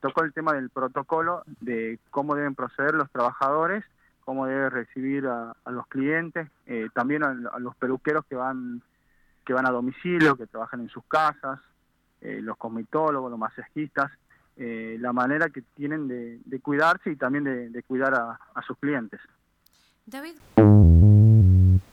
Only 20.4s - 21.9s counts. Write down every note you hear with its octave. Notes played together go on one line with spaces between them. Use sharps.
A2
G#2
E2
G#2
A2
F#2